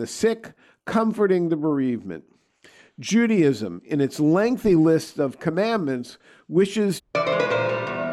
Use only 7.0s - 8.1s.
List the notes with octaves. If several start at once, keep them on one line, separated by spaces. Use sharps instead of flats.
E3 D5
C5
G#3
B4
A#2 C5
G3
E2